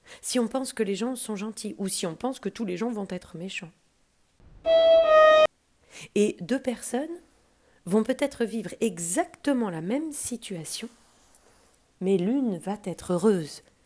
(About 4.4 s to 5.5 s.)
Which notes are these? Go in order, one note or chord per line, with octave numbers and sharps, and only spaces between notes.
E5
D#5